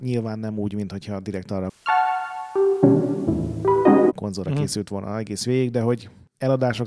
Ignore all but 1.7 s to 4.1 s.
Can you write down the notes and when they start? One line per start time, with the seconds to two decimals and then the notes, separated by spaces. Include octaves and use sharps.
1.86 F#5 A5 C#6 F6
2.56 G4
2.83 B2 D#3 G3 C#4 D4
3.27 D#2 A2 E3
3.65 G4 B4
3.85 G#3 C4 C#4 D#4 F#4 D#5